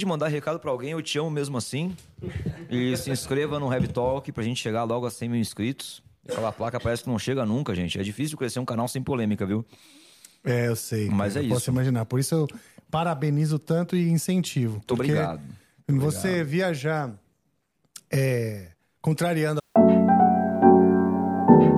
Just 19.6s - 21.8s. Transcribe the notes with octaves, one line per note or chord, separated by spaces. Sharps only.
F#2 F#3 A3 E5
G5
F#5
F#2 F#3 A3 G5
G5
E2 D#3 F#3 A3 A5